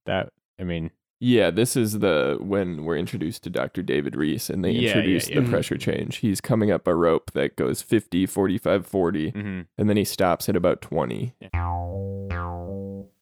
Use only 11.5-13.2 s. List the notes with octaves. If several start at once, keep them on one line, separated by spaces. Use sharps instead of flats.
F2
G2
F2
G2